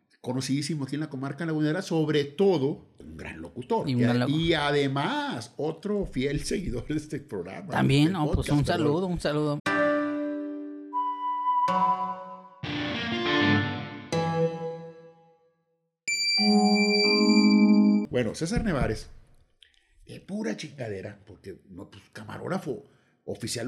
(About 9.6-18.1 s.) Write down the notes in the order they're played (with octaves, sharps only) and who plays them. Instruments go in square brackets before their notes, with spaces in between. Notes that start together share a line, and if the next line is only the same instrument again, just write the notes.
[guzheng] D4 E4 G4
[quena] B5
[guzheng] F#3
[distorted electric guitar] F2 D4
A#3
F4
[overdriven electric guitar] D3
[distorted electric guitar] G#2 B3
[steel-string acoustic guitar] E3
[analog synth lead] D7
[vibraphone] G3 F#5 [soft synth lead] G#3
[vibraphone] A3 C4 D#4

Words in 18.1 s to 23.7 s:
Bueno, César Nevares, de pura chingadera, porque no, pues, camarógrafo oficial